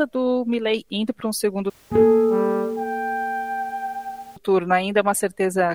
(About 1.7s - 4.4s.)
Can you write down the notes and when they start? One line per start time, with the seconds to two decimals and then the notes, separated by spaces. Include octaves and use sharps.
1.92 A#3 G#4 A4
2.31 G3
2.78 G5